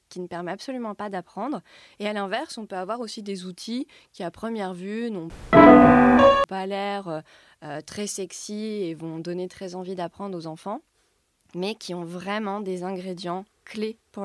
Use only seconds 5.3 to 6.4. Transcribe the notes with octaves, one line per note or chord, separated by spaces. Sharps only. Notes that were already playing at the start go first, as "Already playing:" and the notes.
B1 D3 G#3 E4 E5
B3
D#2
C#5 D5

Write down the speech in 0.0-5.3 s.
qui ne permet absolument pas d'apprendre. Et à l'inverse, on peut avoir aussi des outils qui, à première vue, n'ont